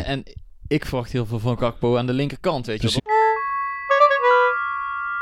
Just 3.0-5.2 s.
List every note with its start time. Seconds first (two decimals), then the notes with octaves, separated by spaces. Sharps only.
3.08 A4 B6
3.22 G#6
3.36 C#6
3.50 C#6
3.90 C#5 D6
4.00 D5
4.10 C#5
4.20 B4
4.31 F6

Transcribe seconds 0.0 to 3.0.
En, en ik verwacht heel veel van Gakpo aan de linkerkant, weet je.